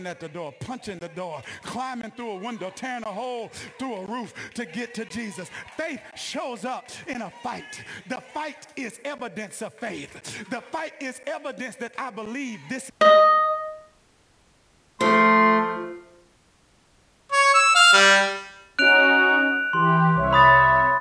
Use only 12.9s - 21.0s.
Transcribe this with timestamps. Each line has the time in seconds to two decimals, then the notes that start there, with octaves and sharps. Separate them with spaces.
13.01 D#5
15.01 F3 A3 C6
17.32 C#5
17.54 E6
17.75 F5
17.93 G3
18.79 C#4 D#4 F#4 F#6 D7 F7
19.73 E3 G4 C6
20.15 C2 C#5 E5
20.33 B5 D#6 A6